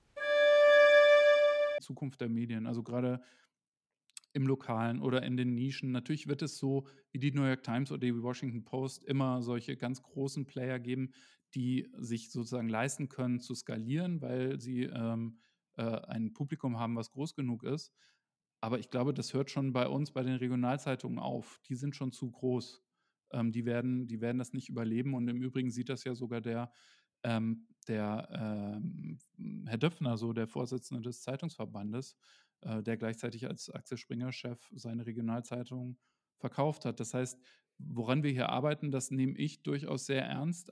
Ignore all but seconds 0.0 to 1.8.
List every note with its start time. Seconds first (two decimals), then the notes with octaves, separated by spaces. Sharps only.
0.21 D5 G#6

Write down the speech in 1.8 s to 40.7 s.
Zukunft der Medien. Also gerade im Lokalen oder in den Nischen. Natürlich wird es so wie die New York Times oder die Washington Post immer solche ganz großen Player geben, die sich sozusagen leisten können zu skalieren, weil sie ähm, äh, ein Publikum haben, was groß genug ist. Aber ich glaube, das hört schon bei uns, bei den Regionalzeitungen auf. Die sind schon zu groß. Ähm, die, werden, die werden das nicht überleben. Und im Übrigen sieht das ja sogar der, ähm, der ähm, Herr Döpfner, so der Vorsitzende des Zeitungsverbandes, äh, der gleichzeitig als Axel Springer-Chef seine Regionalzeitung verkauft hat. Das heißt, woran wir hier arbeiten, das nehme ich durchaus sehr ernst